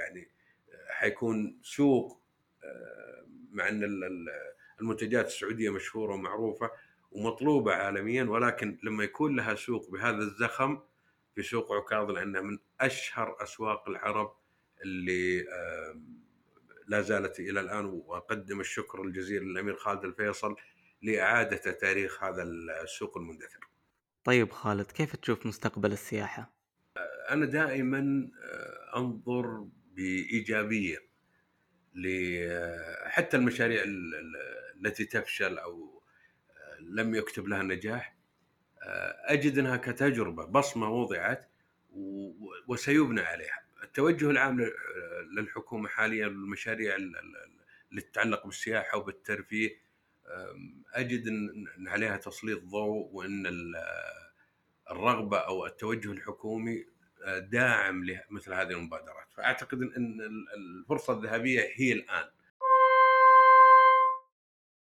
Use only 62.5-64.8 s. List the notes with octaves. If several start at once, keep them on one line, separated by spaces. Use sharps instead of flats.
C5 C6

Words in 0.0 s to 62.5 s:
يعني حيكون سوق آه، مع إن المنتجات السعودية مشهورة ومعروفة ومطلوبة عالميا ولكن لما يكون لها سوق بهذا الزخم في سوق عكاظ لأنها من أشهر أسواق العرب اللي لا زالت إلى الآن وأقدم الشكر الجزيل للأمير خالد الفيصل لإعادة تاريخ هذا السوق المندثر. طيب خالد كيف تشوف مستقبل السياحة؟ أنا دائما آه، أنظر بإيجابية حتى المشاريع التي تفشل أو آه، لم يكتب لها نجاح آه، أجد أنها كتجربة بصمة وضعت وسيبنى عليها. التوجه العام للحكومة حاليا المشاريع اللي تتعلق بالسياحة وبالترفيه أجد ان عليها تسليط ضوء وإن الرغبة أو التوجه الحكومي داعم لمثل هذه المبادرات. فأعتقد ان الفرصة الذهبية هي الآن